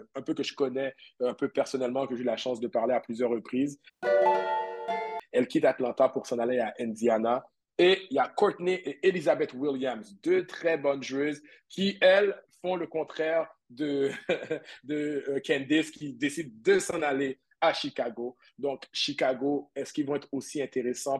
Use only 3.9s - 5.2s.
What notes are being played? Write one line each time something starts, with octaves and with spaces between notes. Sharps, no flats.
F#4 B4 D5
E5 A5
A#4
A4 F5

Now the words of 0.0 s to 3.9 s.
un peu que je connais un peu personnellement, que j'ai eu la chance de parler à plusieurs reprises.